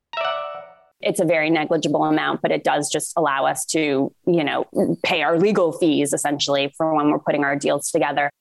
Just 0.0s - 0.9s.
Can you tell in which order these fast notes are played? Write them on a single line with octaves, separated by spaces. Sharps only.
A#5 E5 D5 F#5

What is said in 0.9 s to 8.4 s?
It's a very negligible amount, but it does just allow us to, you know, pay our legal fees essentially for when we're putting our deals together.